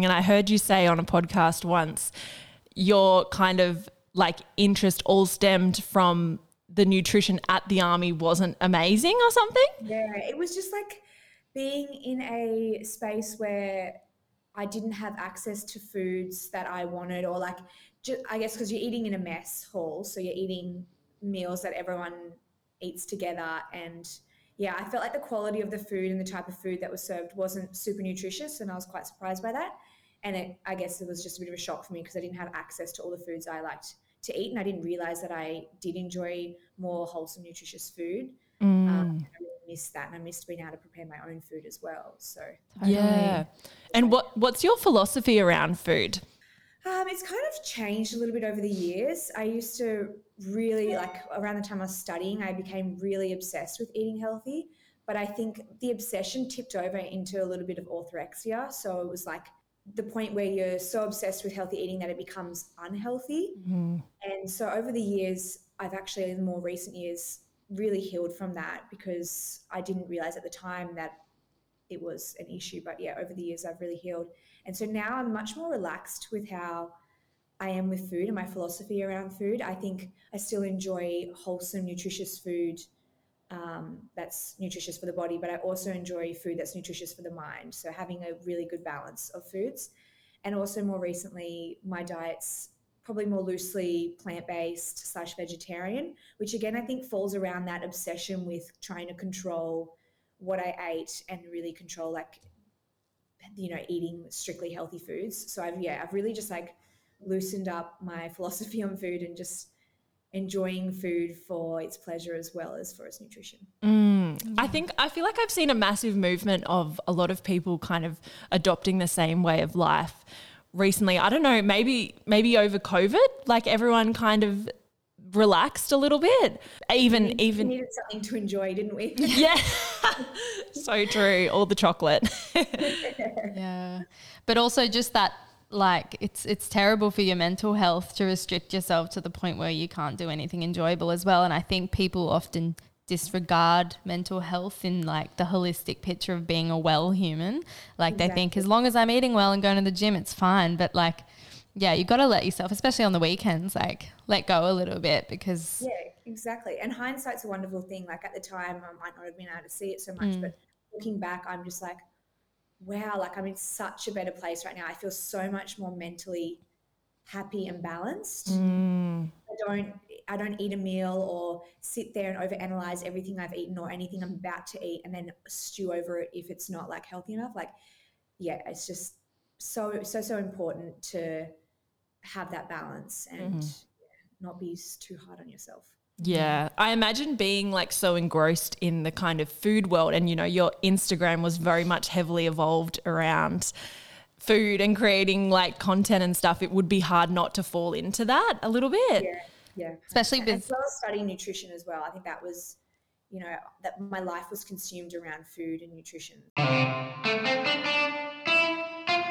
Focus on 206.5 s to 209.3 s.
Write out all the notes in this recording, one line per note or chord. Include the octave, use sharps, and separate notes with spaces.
D3
C3
A3
C4
D4
D4
E4
F4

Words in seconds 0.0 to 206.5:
And I heard you say on a podcast once your kind of like interest all stemmed from the nutrition at the army wasn't amazing or something. Yeah, it was just like being in a space where I didn't have access to foods that I wanted, or like, just, I guess because you're eating in a mess hall, so you're eating meals that everyone eats together and yeah, I felt like the quality of the food and the type of food that was served wasn't super nutritious, and I was quite surprised by that. And it, I guess it was just a bit of a shock for me because I didn't have access to all the foods I liked to eat, and I didn't realize that I did enjoy more wholesome, nutritious food. Mm. Um, I really missed that, and I missed being able to prepare my own food as well. So yeah. And what what's your philosophy around food? Um, it's kind of changed a little bit over the years. I used to really like around the time I was studying, I became really obsessed with eating healthy. But I think the obsession tipped over into a little bit of orthorexia. So it was like the point where you're so obsessed with healthy eating that it becomes unhealthy. Mm-hmm. And so over the years, I've actually, in the more recent years, really healed from that because I didn't realize at the time that it was an issue. But yeah, over the years, I've really healed. And so now I'm much more relaxed with how I am with food and my philosophy around food. I think I still enjoy wholesome, nutritious food um, that's nutritious for the body, but I also enjoy food that's nutritious for the mind. So having a really good balance of foods. And also more recently, my diet's probably more loosely plant-based slash vegetarian, which again I think falls around that obsession with trying to control what I ate and really control like you know eating strictly healthy foods. So I've yeah I've really just like loosened up my philosophy on food and just enjoying food for its pleasure as well as for its nutrition. Mm. I think I feel like I've seen a massive movement of a lot of people kind of adopting the same way of life recently. I don't know, maybe maybe over COVID, like everyone kind of relaxed a little bit. Even we even needed something to enjoy, didn't we? yeah, so true. All the chocolate. yeah, but also just that like it's it's terrible for your mental health to restrict yourself to the point where you can't do anything enjoyable as well and i think people often disregard mental health in like the holistic picture of being a well human like exactly. they think as long as i'm eating well and going to the gym it's fine but like yeah you got to let yourself especially on the weekends like let go a little bit because yeah exactly and hindsight's a wonderful thing like at the time i might not have been able to see it so much mm. but looking back i'm just like wow, like I'm in such a better place right now. I feel so much more mentally happy and balanced. Mm. I don't I don't eat a meal or sit there and overanalyze everything I've eaten or anything I'm about to eat and then stew over it if it's not like healthy enough. Like, yeah, it's just so so so important to have that balance and mm-hmm. not be too hard on yourself. Yeah, I imagine being like so engrossed in the kind of food world, and you know, your Instagram was very much heavily evolved around food and creating like content and stuff. It would be hard not to fall into that a little bit. Yeah, yeah. Especially with as well as studying nutrition as well. I think that was, you know, that my life was consumed around food and nutrition.